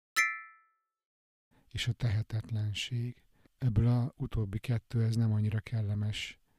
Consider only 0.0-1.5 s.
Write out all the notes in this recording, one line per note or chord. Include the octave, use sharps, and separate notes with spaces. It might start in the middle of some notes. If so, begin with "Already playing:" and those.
E6 A6 B6 C7 D7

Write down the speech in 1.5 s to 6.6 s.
és a tehetetlenség. Ebből a utóbbi kettő ez nem annyira kellemes